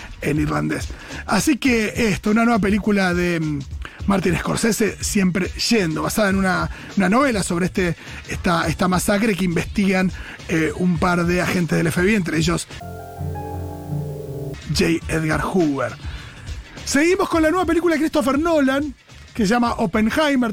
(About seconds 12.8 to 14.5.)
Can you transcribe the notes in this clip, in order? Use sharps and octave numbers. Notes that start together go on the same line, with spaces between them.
F1 F5
G5
F2 D3 G3 G5
G#5
G5
F1 G#5
G5
F2 D3 G3 G#4
G#4
C2 G4